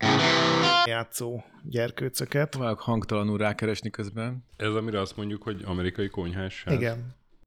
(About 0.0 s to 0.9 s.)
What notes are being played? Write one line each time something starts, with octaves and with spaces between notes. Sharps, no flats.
A2 C#3
C3 E3
F4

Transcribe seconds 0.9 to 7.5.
játszó gyerkőcöket. Próbálok hangtalanul rákeresni közben. Ez amire azt mondjuk, hogy amerikai konyhás Igen.